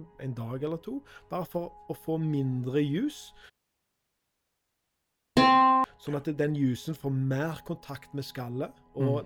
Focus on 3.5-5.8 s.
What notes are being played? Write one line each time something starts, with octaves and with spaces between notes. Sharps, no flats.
C4